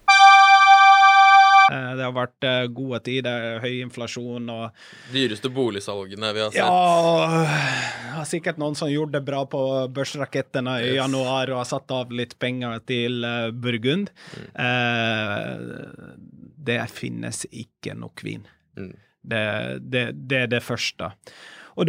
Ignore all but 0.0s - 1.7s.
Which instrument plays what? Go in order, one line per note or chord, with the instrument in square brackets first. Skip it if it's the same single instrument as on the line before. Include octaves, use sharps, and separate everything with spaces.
[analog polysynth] G5 D6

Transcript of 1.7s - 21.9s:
Eh, det har vært gode tider, høy inflasjon og Dyreste boligsalgene vi har sett. ja, det var sikkert noen som gjorde det bra på børsrakettene i januar og har satt av litt penger til Burgund. Eh, det finnes ikke nok vin. Mm. Det, det, det er det første. Og